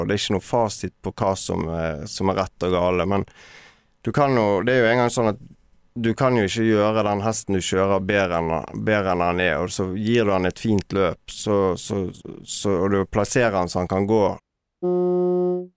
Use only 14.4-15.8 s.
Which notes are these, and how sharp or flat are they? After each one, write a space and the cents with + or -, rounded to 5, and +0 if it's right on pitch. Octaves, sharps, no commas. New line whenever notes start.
F3 +45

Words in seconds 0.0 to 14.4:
Det er ikke noe fasit på hva som, er- som er rett og gale. Men du kan jo Det er jo engang sånn at du kan jo ikke gjøre den hesten du kjører, bedre enn, bedre enn han er. Og så gir du han et fint løp, så, så, så, og du plasserer han så han kan gå